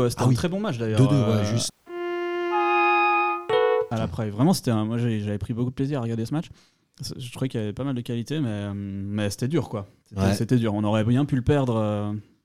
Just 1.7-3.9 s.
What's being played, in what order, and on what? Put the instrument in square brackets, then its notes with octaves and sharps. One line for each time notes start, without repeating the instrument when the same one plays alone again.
[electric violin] F4
[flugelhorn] G#5 [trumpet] D#6
[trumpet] F#4 [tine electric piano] A4 B4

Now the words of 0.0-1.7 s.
euh, C'était Ah un oui. très bon match d'ailleurs. 2-2, ouais, euh, juste.